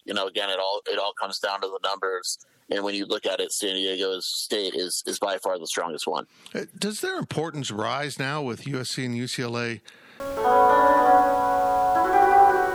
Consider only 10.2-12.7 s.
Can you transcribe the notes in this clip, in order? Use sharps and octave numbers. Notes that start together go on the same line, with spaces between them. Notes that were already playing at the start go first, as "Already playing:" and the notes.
Already playing: C#4
A3
B3
C#4
D4
C#4
D4
B3
C#4
E4
F#4
G4
F#4
G4
F#4